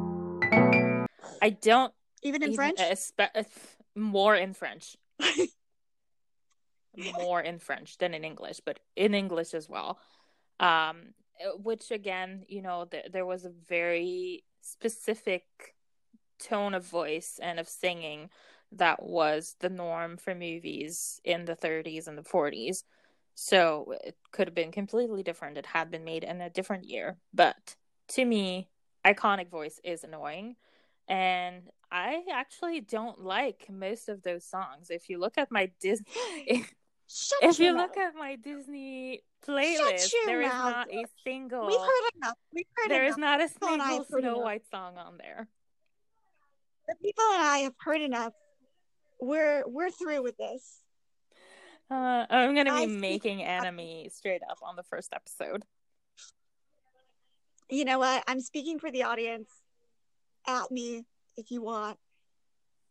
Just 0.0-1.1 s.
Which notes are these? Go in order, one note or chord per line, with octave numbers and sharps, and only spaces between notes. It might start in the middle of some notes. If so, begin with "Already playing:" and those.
Already playing: F2 F3 G#3
B6
B2 F#3 A3 C#7
D7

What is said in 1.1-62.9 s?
I don't even in even, French? Uh, more in French. more in French than in English, but in English as well. Um, which again, you know, th- there was a very specific tone of voice and of singing that was the norm for movies in the 30s and the 40s. So it could have been completely different. It had been made in a different year. But to me, iconic voice is annoying. And I actually don't like most of those songs. If you look at my Disney, if, if you look at my Disney playlist, there is mouth. not a single. We've heard enough. We've heard There enough. is not a single Snow enough. White song on there. The people and I have heard enough. We're we're through with this. Uh, I'm gonna be I making enemy straight up on the first episode. You know what? I'm speaking for the audience at me if you want.